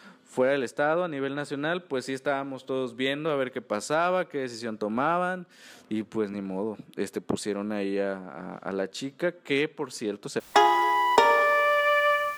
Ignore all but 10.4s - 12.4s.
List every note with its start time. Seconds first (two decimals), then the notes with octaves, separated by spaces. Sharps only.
10.56 F4 G#4 B5
11.18 A#4 D5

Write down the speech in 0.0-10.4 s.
fuera del estado, a nivel nacional, pues sí estábamos todos viendo a ver qué pasaba, qué decisión tomaban, y pues ni modo, este pusieron ahí a, a, la chica, que por cierto se